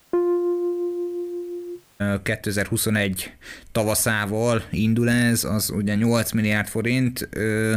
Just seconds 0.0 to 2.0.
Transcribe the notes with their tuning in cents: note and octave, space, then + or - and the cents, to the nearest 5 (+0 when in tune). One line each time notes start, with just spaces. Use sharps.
F4 +5